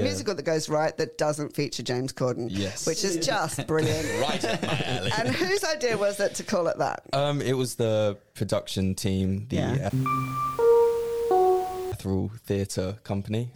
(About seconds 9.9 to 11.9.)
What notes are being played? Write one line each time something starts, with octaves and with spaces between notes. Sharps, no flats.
C3
D6
A#4
F#4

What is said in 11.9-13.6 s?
Ethereal Theatre Company.